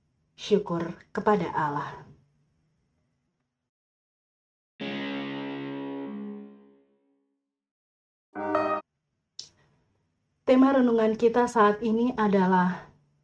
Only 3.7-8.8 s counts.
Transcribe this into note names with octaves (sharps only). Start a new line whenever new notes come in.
G#3 C#4
G#2 D#4 G4
D#5 D#6